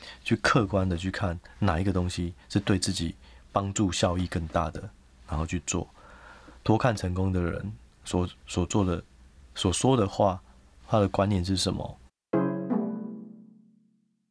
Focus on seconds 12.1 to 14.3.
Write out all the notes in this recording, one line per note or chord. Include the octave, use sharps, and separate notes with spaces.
C#3 F#3 E4 G#4 C5
G3 A3 B3